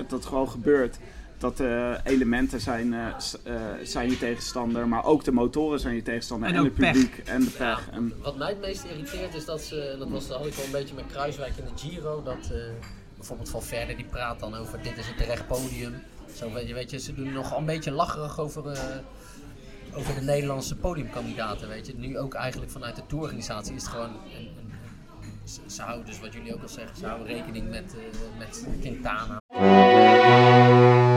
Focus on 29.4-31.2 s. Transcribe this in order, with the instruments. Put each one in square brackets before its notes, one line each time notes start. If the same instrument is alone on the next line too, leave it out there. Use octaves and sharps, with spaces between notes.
[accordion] G2 [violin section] B3 F#4 B4
[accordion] A2
B2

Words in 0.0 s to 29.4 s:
Dat het gewoon gebeurt. Dat de elementen zijn, eh, s- eh, zijn je tegenstander, maar ook de motoren zijn je tegenstander. En En, het publiek en de Ja, pech. En, wat mij het meest irriteert is dat ze, dat was, dat had ik wel een beetje met Kruiswijk in de Giro, dat eh, bijvoorbeeld Van Verder die praat dan over dit is een terecht podium. Zo, weet, je, ze doen nog een beetje lacherig over, eh, over de Nederlandse podiumkandidaten. Weet je. Nu ook eigenlijk vanuit de tourorganisatie is het gewoon. Een, een, ze, houden dus wat jullie ook al zeggen, ze houden rekening met, eh, met Quintana,